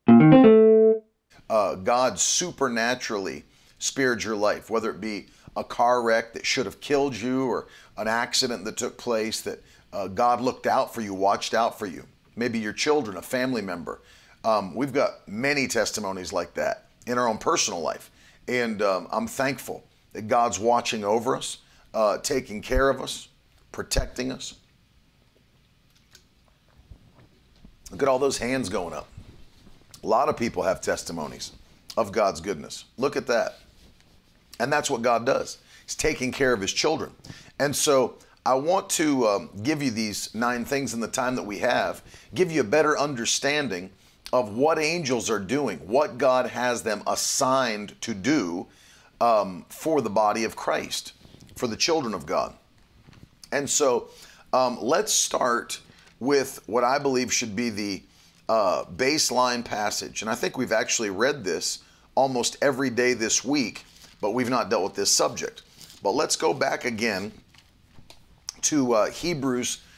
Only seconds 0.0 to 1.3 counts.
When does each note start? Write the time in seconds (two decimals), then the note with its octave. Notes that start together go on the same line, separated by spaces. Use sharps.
0.08 A#2
0.20 D#3
0.32 C4
0.44 A3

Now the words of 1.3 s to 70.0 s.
uh, God supernaturally spared your life, whether it be a car wreck that should have killed you or an accident that took place that uh, God looked out for you, watched out for you. Maybe your children, a family member. Um, we've got many testimonies like that in our own personal life. And um, I'm thankful that God's watching over us, uh, taking care of us, protecting us. Look at all those hands going up. A lot of people have testimonies of God's goodness. Look at that. And that's what God does. He's taking care of his children. And so I want to um, give you these nine things in the time that we have, give you a better understanding of what angels are doing, what God has them assigned to do um, for the body of Christ, for the children of God. And so um, let's start with what I believe should be the uh, baseline passage. And I think we've actually read this almost every day this week, but we've not dealt with this subject. But let's go back again to uh, Hebrews